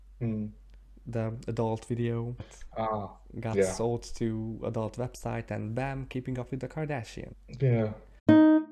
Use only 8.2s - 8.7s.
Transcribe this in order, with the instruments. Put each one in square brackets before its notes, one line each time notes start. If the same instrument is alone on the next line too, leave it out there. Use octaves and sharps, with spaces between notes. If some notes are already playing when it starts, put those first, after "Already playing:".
[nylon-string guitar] D#4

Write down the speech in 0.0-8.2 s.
Mm. the adult video Ah, got yeah, sold to adult website and bam keeping up with the kardashian yeah.